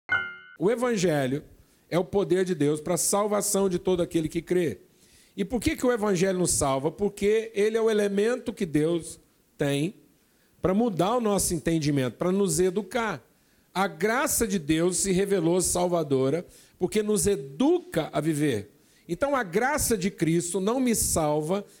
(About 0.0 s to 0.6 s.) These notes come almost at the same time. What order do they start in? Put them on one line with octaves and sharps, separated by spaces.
C7 F#6 F6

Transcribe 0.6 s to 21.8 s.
O Evangelho é o poder de Deus para a salvação de todo aquele que crê. E por que, que o Evangelho nos salva? Porque ele é o elemento que Deus tem para mudar o nosso entendimento, para nos educar. A graça de Deus se revelou salvadora porque nos educa a viver. Então a graça de Cristo não me salva